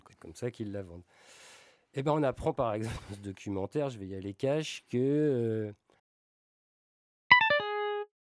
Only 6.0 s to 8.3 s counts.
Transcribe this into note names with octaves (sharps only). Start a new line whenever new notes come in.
B5
A5
D5
G#4